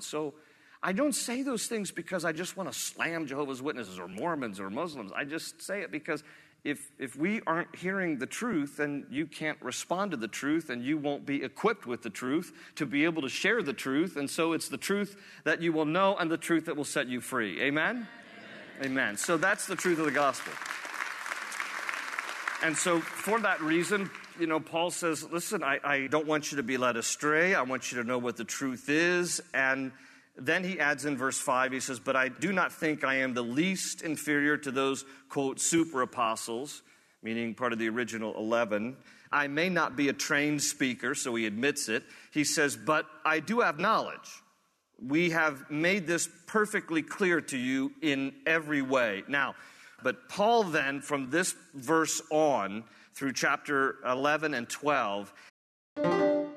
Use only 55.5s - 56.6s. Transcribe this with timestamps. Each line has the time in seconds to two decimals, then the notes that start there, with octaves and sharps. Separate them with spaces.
55.96 D4
56.04 F3
56.11 G4
56.19 D4